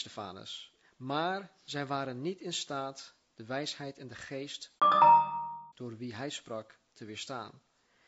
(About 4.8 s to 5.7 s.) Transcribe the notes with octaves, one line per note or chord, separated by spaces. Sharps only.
D6
D#6
A#5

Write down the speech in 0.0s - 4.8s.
Stefanus, maar zij waren niet in staat de wijsheid en de geest